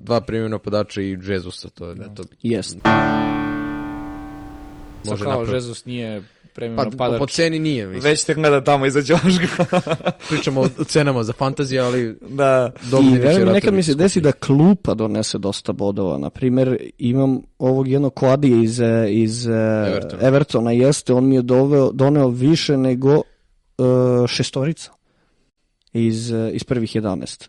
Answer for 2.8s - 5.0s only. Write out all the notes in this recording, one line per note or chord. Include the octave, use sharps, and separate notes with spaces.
A2 D3 D4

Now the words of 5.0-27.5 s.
Može kao napraviti. Jesus nije premium Pa napadač. po ceni nije, mislim. Već te gleda tamo iza Ćoška. Pričamo o cenama za fantaziju, ali da. dobri I verujem, nekad mi se desi da klupa donese dosta bodova. Na primjer, imam ovog jednog Koadije iz, iz e, Evertona. Evertona, jeste, on mi je doveo, doneo više nego e, šestorica iz, e, iz prvih 11.